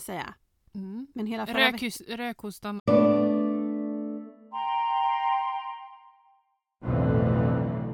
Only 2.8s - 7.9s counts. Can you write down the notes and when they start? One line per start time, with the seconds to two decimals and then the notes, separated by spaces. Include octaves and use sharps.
2.87 A3 B3 D4 D5
4.52 G5 A#5 C6
6.82 B1 F2 A2 D3 E3